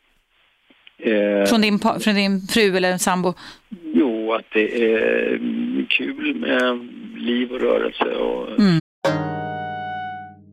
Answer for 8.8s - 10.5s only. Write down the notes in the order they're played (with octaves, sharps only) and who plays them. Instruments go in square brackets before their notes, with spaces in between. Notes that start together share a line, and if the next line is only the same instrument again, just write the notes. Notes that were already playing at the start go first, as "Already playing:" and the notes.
[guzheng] G2 D#3 G#3 [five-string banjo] D#4 C#5 [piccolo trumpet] F#5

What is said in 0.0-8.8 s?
Eh, från, din, från din fru eller sambo? Jo, att det är kul med liv och rörelse och mm.